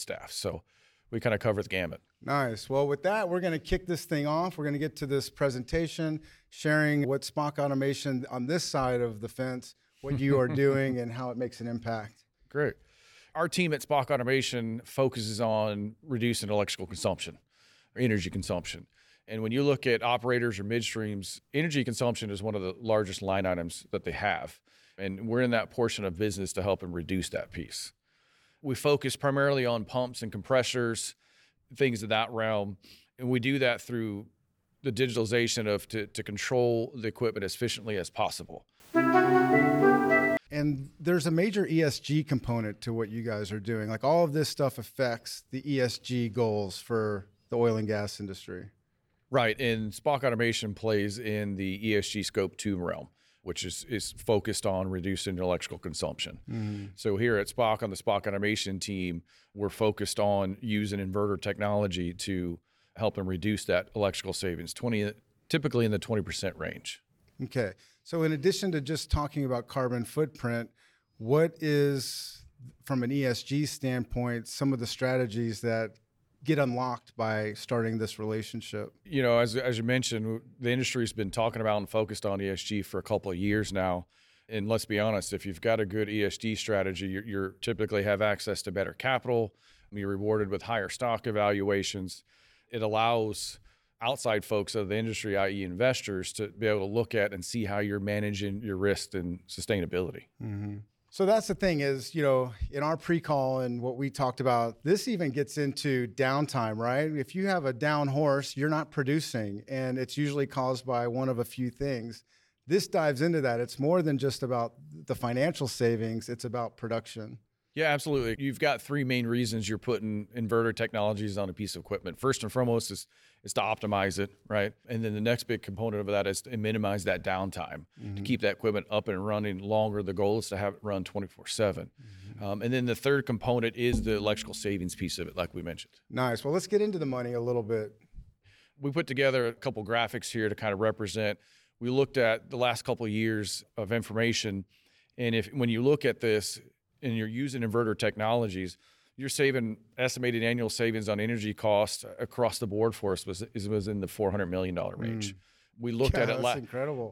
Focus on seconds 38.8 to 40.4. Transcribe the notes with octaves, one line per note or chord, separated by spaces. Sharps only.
C3 E4
F#4
C3
F#4
D3 E5
B3 G4
E5